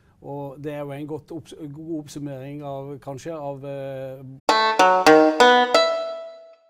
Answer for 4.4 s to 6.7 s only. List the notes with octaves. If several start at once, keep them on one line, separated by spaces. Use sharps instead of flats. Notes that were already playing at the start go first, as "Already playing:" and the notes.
A3
F#3
D#3
B3
E5